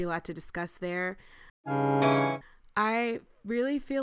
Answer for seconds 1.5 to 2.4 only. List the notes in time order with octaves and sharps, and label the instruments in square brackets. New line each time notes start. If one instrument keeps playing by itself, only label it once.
[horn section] G2 F5 G#5 [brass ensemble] C#3 D#4
[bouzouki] E3 C#4